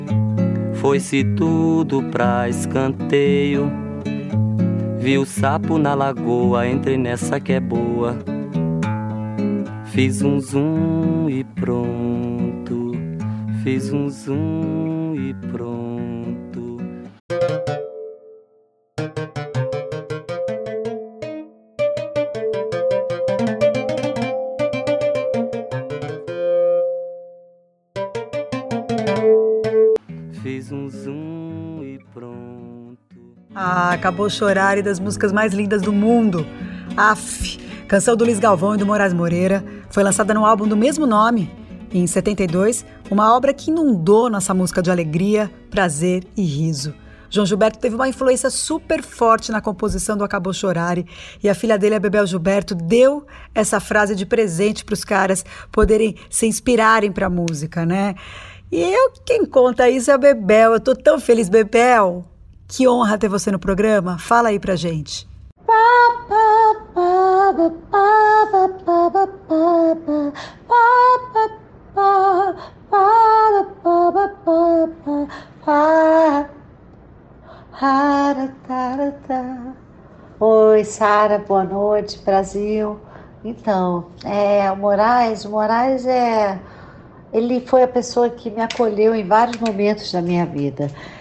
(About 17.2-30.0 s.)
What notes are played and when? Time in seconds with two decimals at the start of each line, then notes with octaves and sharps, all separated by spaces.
17.30 F3
17.41 F3
17.48 D#3
17.67 D3
18.98 D#3
19.17 D#3
19.36 D3
19.54 C3
19.73 D3
19.92 D#3
20.10 D#3
20.29 F3
20.48 A3
20.66 A3
20.85 A#3
21.22 D#4
21.79 D4
21.97 D#4
22.16 D4
22.35 A3
22.53 G3
22.72 F3
22.91 G3
23.10 F3
23.28 G3
23.39 A#3
23.47 A3
23.61 D4
23.75 C4
23.89 D#4
23.97 C4
24.03 D4
24.16 A#3
24.22 C4
24.59 D4
24.73 C4
24.87 D4
25.01 D4
25.15 C4
25.34 A#3
25.53 A#3
25.71 C3
25.90 D3
26.02 D3
26.08 D#3
26.28 F3
27.96 G3
28.15 A#3
28.33 D4
28.52 C4
28.71 A#3
28.89 A#3
28.98 A3
29.07 G3
29.16 A3
29.64 A3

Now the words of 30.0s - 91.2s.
Fiz um zoom e pronto. Ah, acabou chorar e das músicas mais lindas do mundo. Aff. Canção do Luiz Galvão e do Moraes Moreira foi lançada no álbum do mesmo nome, em 72, uma obra que inundou nossa música de alegria, prazer e riso. João Gilberto teve uma influência super forte na composição do Acabou Chorare e a filha dele, a Bebel Gilberto, deu essa frase de presente para os caras poderem se inspirarem para a música, né? E eu, quem conta isso é a Bebel. Eu tô tão feliz, Bebel. Que honra ter você no programa. Fala aí pra gente. Oi, Sara, boa noite, Brasil. Então, é, o Moraes, o Moraes é, ele foi a pessoa que me acolheu em vários momentos da minha vida.